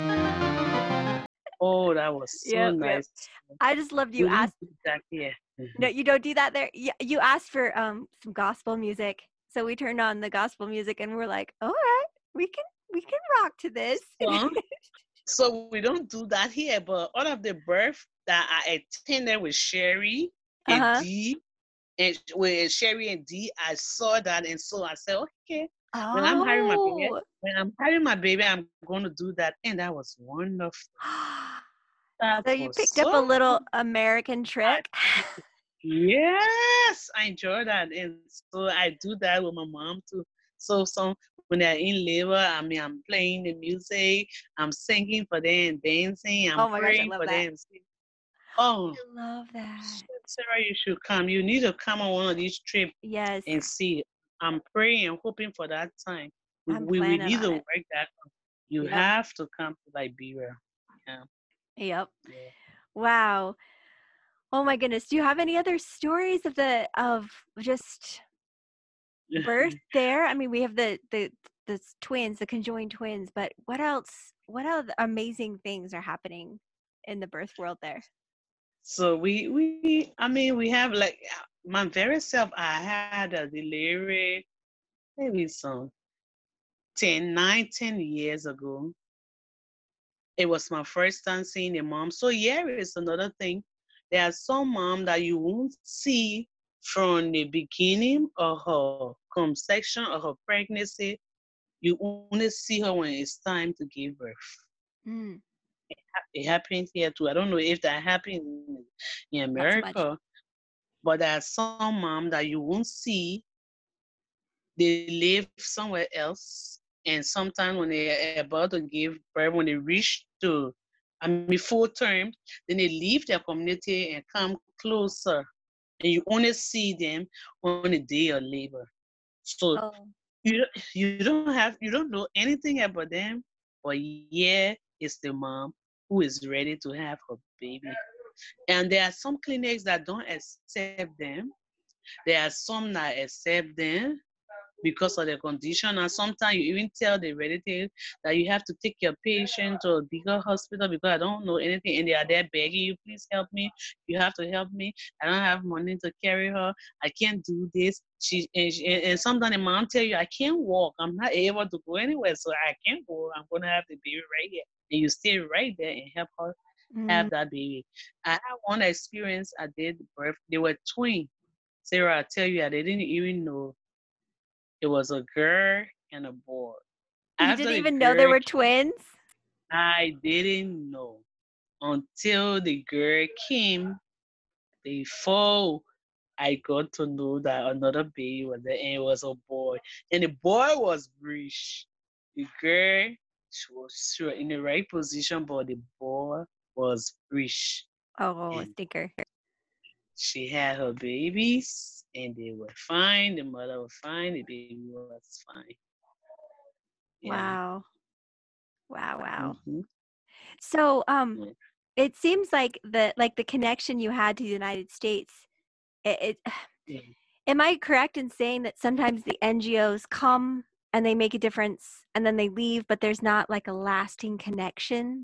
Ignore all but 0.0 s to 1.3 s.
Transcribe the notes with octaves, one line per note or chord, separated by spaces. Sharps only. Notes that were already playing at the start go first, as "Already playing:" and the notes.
Already playing: D#3
G#4
F2
G4
D3 F4
D#4
F3
B3
C3 G3
G#3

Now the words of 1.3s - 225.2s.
oh that was so yep, nice. Yep. I just loved you asked that yeah. No, you don't do that there. You, you asked for um some gospel music. So we turned on the gospel music and we're like, all right, we can we can rock to this. so we don't do that here, but all of the birth that I attended with Sherry uh-huh. And with Sherry and D, I saw that, and so I said, okay. Oh. When I'm having my baby, oh. when I'm having my baby, I'm going to do that, and that was wonderful. That so you picked so up a little American trick. yes, I enjoy that, and so I do that with my mom too. So some when they're in labor, I mean, I'm playing the music, I'm singing for them, dancing, I'm oh praying gosh, for that. them. Oh, I love that. Sarah, you should come. You need to come on one of these trips. Yes. And see. I'm praying and hoping for that time. We, we, we need to work that. You yep. have to come to Liberia. Yeah. Yep. Yeah. Wow. Oh my goodness. Do you have any other stories of the of just birth there? I mean, we have the the the twins, the conjoined twins, but what else? What other amazing things are happening in the birth world there? So we we I mean we have like my very self I had a delivery maybe some 10, 9, 10 years ago. It was my first time seeing a mom. So here is another thing. There are some mom that you won't see from the beginning of her conception or her pregnancy. You only see her when it's time to give birth. Mm it happens here too. I don't know if that happens in America, but there's some mom that you won't see. They live somewhere else, and sometimes when they're about to give birth, when they reach to, I mean, full term, then they leave their community and come closer, and you only see them on the day of labor. So oh. you you don't have you don't know anything about them, but yeah, it's the mom who is ready to have her baby. And there are some clinics that don't accept them. There are some that accept them because of their condition. And sometimes you even tell the relative that you have to take your patient to a bigger hospital because I don't know anything. And they are there begging you, please help me. You have to help me. I don't have money to carry her. I can't do this. She and, she, and sometimes the mom tell you, I can't walk. I'm not able to go anywhere, so I can't go. I'm gonna have the baby right here and you stay right there and help her mm-hmm. have that baby. I had one experience I did birth. They were twins. Sarah, I tell you, I didn't even know it was a girl and a boy. You After didn't even know they were twins? I didn't know until the girl came. Before I got to know that another baby was there and it was a boy. And the boy was breech. The girl she was sure in the right position, but the ball was breech. Oh, sticker. She had her babies, and they were fine. The mother was fine. The baby was fine. Yeah. Wow. Wow, wow. Mm-hmm. So, um, it seems like the like the connection you had to the United States. It, it yeah. am I correct in saying that sometimes the NGOs come and they make a difference and then they leave, but there's not like a lasting connection.